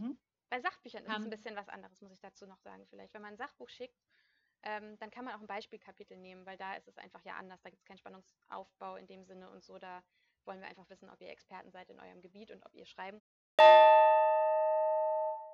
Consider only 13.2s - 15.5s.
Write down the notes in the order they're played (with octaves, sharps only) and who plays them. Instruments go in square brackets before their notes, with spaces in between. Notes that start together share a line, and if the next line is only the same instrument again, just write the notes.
[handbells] D#5 A5